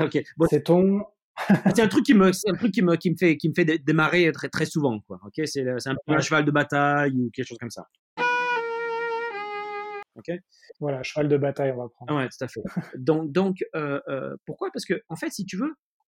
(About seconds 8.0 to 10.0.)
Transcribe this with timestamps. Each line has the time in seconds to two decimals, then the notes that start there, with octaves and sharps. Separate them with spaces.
8.18 B4
8.56 A#4
9.33 G#4